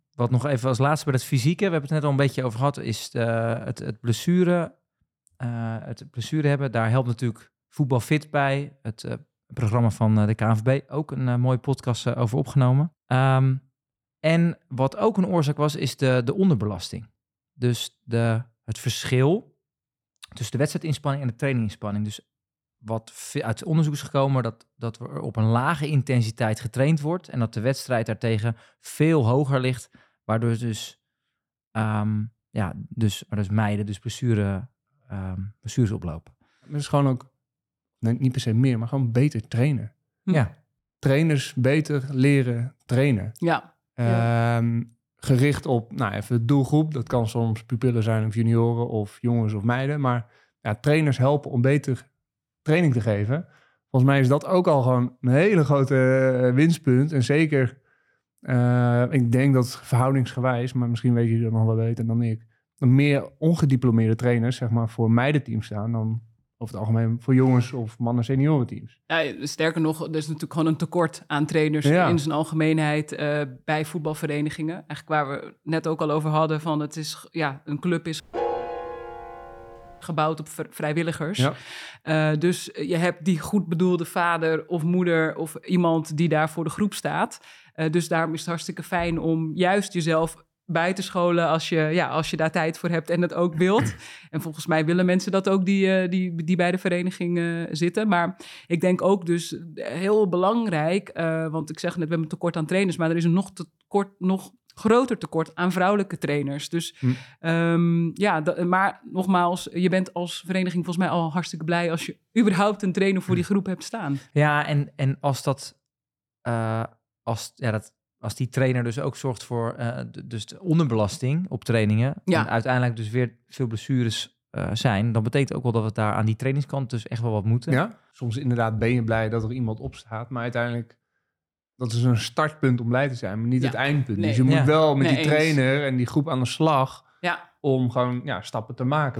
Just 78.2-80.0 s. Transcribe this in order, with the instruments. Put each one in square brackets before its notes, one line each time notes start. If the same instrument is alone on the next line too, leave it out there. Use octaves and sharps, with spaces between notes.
[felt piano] F4 A#4 B4 C#5 G5 G#5